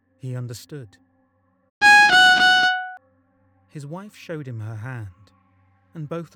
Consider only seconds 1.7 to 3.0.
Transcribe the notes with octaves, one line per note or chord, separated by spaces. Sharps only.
G#5
F#5
F#5